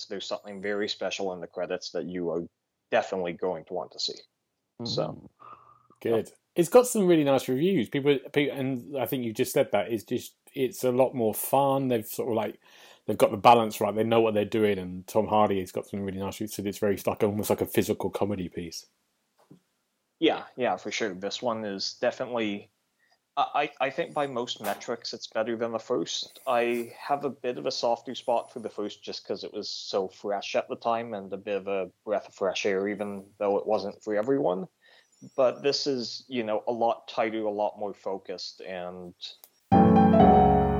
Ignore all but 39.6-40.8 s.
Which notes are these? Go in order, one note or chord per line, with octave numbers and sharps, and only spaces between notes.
F#2 E3 A3 G5
G5
E5
C#2 C#3 F#3 F#5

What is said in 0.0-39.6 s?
There's something very special in the credits that you are definitely going to want to see. So Good. It's got some really nice reviews. People, people, and I think you just said that. It's just it's a lot more fun. They've sort of like they've got the balance right. They know what they're doing, and Tom Hardy has got some really nice reviews. So it's very like almost like a physical comedy piece. yeah, yeah, for sure. This one is definitely. I, I think by most metrics it's better than the first. I have a bit of a softer spot for the first just because it was so fresh at the time and a bit of a breath of fresh air, even though it wasn't for everyone. But this is, you know, a lot tighter, a lot more focused, and